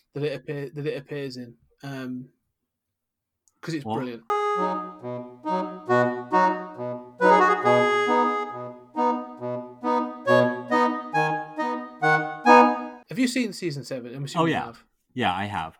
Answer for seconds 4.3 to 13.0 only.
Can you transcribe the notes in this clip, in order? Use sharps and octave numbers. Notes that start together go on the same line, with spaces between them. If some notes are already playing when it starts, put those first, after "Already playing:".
Already playing: G#4
F#3 D#4
B2
F#3 D#4
B2 F#4
F#3 D#4 F#4
B2
F#3 D#4 B4
G#4
F#4
G#4
B2 G#4
B3 D#4
B2
B3 D#4
B2
B3 D#4
B2 C#5
B3 D#4 D#5
D#3 G#5
B3 D#4 D#5
D#3 F#5
B3 D#4 G#5